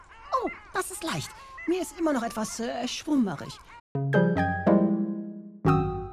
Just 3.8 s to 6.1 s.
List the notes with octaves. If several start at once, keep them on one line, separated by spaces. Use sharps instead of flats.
C#3
F3 G3 G#4 G6
F#2 D#5 G5 G#6
F3 G3 G#3 A#3 E4
G#1 F#2 F#4 G5 D#6 E6